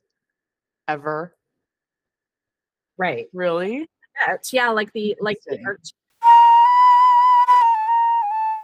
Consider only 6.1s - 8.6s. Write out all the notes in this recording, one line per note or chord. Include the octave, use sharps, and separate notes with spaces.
A#5
B5
B5
A#5
A5
A#5
G#5
A5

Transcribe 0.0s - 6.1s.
Ever. Right. Really? Yeah, like the like the Arct-